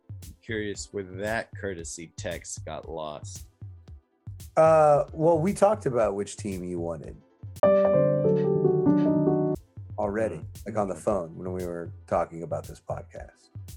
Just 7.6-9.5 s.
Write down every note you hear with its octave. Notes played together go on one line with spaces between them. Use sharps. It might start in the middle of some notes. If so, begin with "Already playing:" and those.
G3 D5
D5
D3 C5
F#3 A4
G4
D#3
F#4
F#3 D4
D#4
D#3
F#4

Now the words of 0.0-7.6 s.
I'm curious where that courtesy text got lost. Uh, well, we talked about which team you wanted